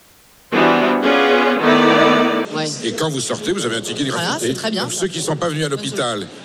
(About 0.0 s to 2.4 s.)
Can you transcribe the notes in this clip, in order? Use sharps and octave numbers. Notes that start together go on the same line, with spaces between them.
E3 G3 B3 D4 F#4 C5
B3 C#4 F4 G#4 D5
D#3 A3 B3 D#4 E4 D5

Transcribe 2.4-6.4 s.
Ouais. Et quand vous sortez, vous avez un ticket de Voilà, gratuité. c'est très bien, Donc ceux qui ne sont pas venus à l'hôpital,